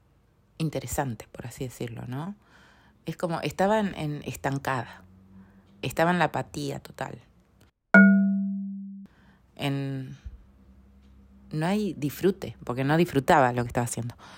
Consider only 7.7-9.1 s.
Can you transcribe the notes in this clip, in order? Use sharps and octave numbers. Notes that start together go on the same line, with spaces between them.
G3